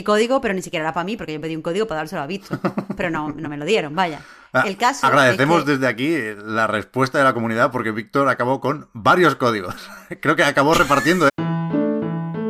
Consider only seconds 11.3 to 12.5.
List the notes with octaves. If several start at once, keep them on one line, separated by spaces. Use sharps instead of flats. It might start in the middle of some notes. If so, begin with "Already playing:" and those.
E3
A3 D4
E3
A3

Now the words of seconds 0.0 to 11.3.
código, pero ni siquiera era para mí, porque yo pedí un código para dárselo a Víctor, pero no, no me lo dieron, vaya. Ah, el caso Agradecemos desde aquí la respuesta de la comunidad porque Víctor acabó con varios códigos. Creo que acabó repartiendo